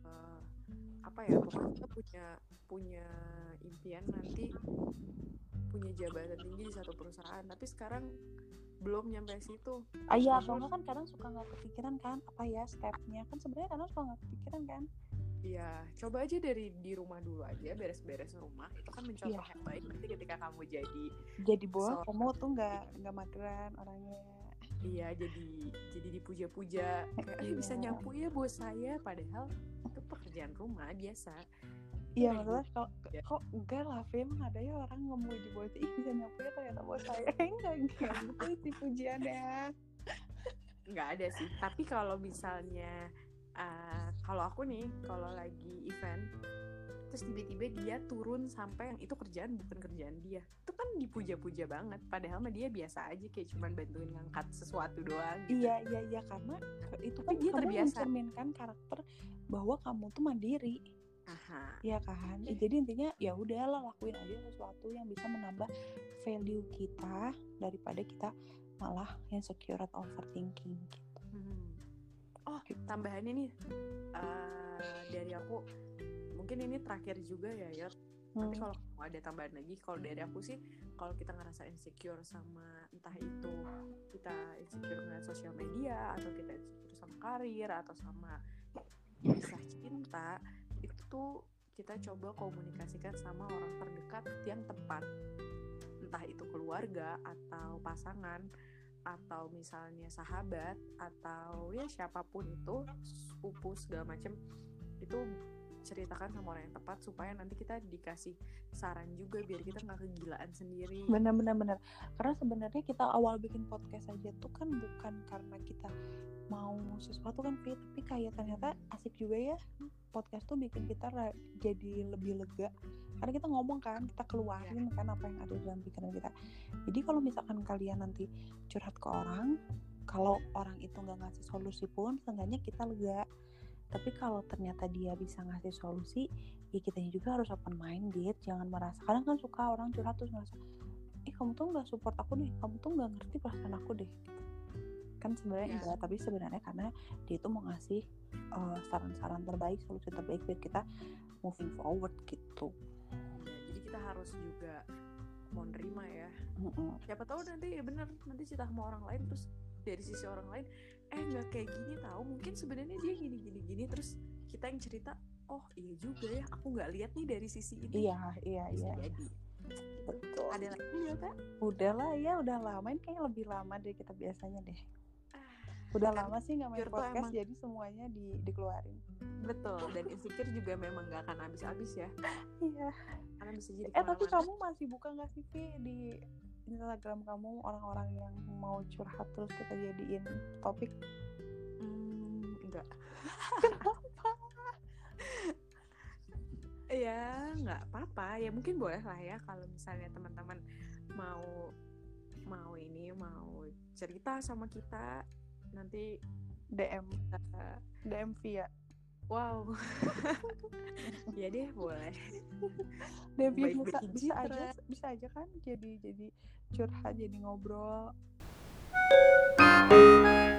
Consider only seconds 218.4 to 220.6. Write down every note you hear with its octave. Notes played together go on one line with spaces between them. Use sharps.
F#5
C5 C#5
G2 F4 D#6 G6 D#7
C#2 G#4 D#5
G#5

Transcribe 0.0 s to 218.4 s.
eh, apa ya pokoknya kita punya punya impian nanti punya jabatan tinggi di satu perusahaan tapi sekarang belum nyampe situ. Ah iya enggak kan kadang suka nggak kepikiran kan apa ya stepnya. Kan sebenarnya kadang suka nggak kepikiran kan. Ya coba aja dari di rumah dulu aja beres-beres rumah itu kan mencontoh Iya. yang baik. Nanti ketika kamu jadi jadi bos So- kamu tuh nggak nggak mageran orangnya. Iya jadi jadi dipuja-puja. Kayak eh bisa Iya. nyapu ya bos saya. Padahal itu pekerjaan rumah biasa iya maksudnya kalau Ya. kok enggak lah Fe, emang ada ya orang ngemuji bos ih bisa nyapu ya ternyata bos saya. Enggak enggak. Gitu sih pujiannya. Nggak ada sih. Tapi kalau misalnya uh, kalau aku nih kalau lagi event terus tiba-tiba dia turun sampai yang itu kerjaan bukan kerjaan dia. Itu kan dipuja-puja banget. Padahal mah dia biasa aja kayak cuman bantuin ngangkat sesuatu doang gitu. iya iya iya. Karena itu kan dia kamu terbiasa. mencerminkan karakter bahwa kamu tuh mandiri Aha. Iya kan? Ya, jadi intinya ya udahlah lakuin aja sesuatu yang bisa menambah value kita daripada kita malah insecure atau overthinking gitu. Hmm. oh tambahannya nih uh, dari aku mungkin ini terakhir juga ya nanti Hmm. kalau mau ada tambahan lagi kalau dari aku sih kalau kita ngerasa insecure sama entah itu kita insecure dengan sosial media atau kita insecure sama karir atau sama kisah cinta itu tuh kita coba komunikasikan sama orang terdekat yang tepat. Entah itu keluarga atau pasangan atau misalnya sahabat atau ya siapa pun itu sepupu segala macem itu ceritakan sama orang yang tepat supaya nanti kita dikasih saran juga biar kita nggak kegilaan sendiri. Bener bener bener. Karena sebenarnya kita awal bikin podcast aja tuh kan bukan karena kita mau sesuatu kan Fit, tapi kayak ternyata asik juga ya podcast tuh bikin kita jadi lebih lega. Karena kita ngomong kan kita keluarin kan apa yang ada dalam pikiran kita. Jadi kalau misalkan kalian nanti curhat ke orang kalau orang itu nggak ngasih solusi pun seenggaknya kita lega tapi kalau ternyata dia bisa ngasih solusi ya kita juga harus open minded jangan merasa kadang kan suka orang curhat terus ngerasa eh kamu tuh nggak support aku deh kamu tuh nggak ngerti perasaan aku deh kan sebenarnya Ya. enggak tapi sebenarnya karena dia itu mau ngasih uh, saran-saran terbaik solusi terbaik biar kita moving forward gitu Ya, jadi kita harus juga mau nerima ya Mm-mm. siapa tahu nanti ya bener nanti cerita sama orang lain terus dari sisi orang lain eh nggak kayak gini tahu mungkin sebenarnya dia gini gini gini. Terus kita yang cerita oh iya juga ya aku nggak lihat nih dari sisi ini. Iya iya iya. jadi. Betul. Ada lagi ya kak udah lah ya udah lama ini kayaknya lebih lama dari kita biasanya deh. Ah, udah Kan lama sih nggak main podcast emang- jadi semuanya di dikeluarin. Betul dan insecure juga memang nggak akan habis-habis ya. Iya. Karena bisa jadi eh tapi kamu masih buka nggak sih Vi di Instagram kamu orang-orang yang mau curhat terus kita jadiin topik? Hmm, enggak. Ya nggak apa-apa. Ya mungkin boleh lah ya kalau misalnya teman-teman mau mau ini mau cerita sama kita nanti DM DM via wow. Ya deh boleh. Baik bisa bisa aja bisa aja kan jadi jadi curhat jadi ngobrol.